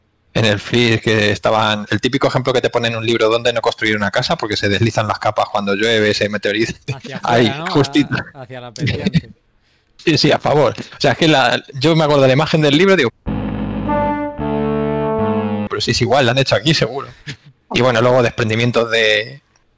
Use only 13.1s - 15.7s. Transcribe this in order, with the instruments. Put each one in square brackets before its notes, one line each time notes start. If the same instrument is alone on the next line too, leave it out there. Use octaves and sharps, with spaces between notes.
[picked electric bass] A1 G#2 C3
[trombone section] D4
[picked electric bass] D2 [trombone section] A3
[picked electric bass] G#2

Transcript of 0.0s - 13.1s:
en el FLIR que estaban. El típico ejemplo que te pone en un libro donde no construir una casa, porque se deslizan las capas cuando llueve, se meteoriza. Ahí, ¿no? justito. A- hacia la. Sí, sí, a favor. O sea, es que la- yo me acuerdo de la imagen del libro y digo,